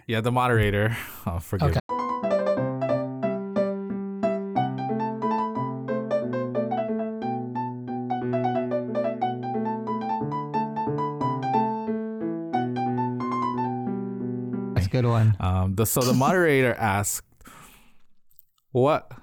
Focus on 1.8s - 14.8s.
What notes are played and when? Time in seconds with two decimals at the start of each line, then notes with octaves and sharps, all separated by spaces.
1.89 B3 B5
1.99 C6
2.09 B5
2.22 G3 E5
2.31 D5
2.39 C5
2.46 D5
2.57 C3 C5
2.81 E5
2.89 C3 D5
3.23 G3 E5
3.56 G3 D5
3.90 G3
4.23 G3 E5
4.55 C3 F#5
4.78 G5
4.89 A3
5.00 A5
5.22 A3 B5
5.31 A5
5.38 B5
5.55 C3 B5
5.88 A3 C5
6.11 D5
6.22 B2
6.33 C5
6.55 A3 D5
6.71 F#5
6.77 E5
6.88 A3
6.99 E5
7.21 B2 G5
7.55 B2 A5
7.87 B2 G5
8.10 F#5
8.21 B2
8.33 E5
8.44 F#5
8.54 B2 E5
8.71 D5
8.88 A3
8.95 D5
9.04 E5
9.21 B2 F#5
9.43 G5
9.54 A3
9.65 A5
9.87 A3 B5
10.01 G5
10.09 A5
10.21 D3
10.32 B5
10.54 A3 A5
10.76 A5
10.87 D3
10.98 B5
11.21 C3 B5
11.43 G5
11.53 A3 A5
11.87 A3
12.21 E3
12.53 B2 F#5
12.76 G5
12.86 B2
12.98 A5
13.20 B2 C6
13.32 C6
13.42 B5
13.54 B2 A5
13.64 G5
13.87 G3
14.20 B2
14.53 G3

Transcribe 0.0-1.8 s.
yeah, the moderator. Oh, forgive Okay.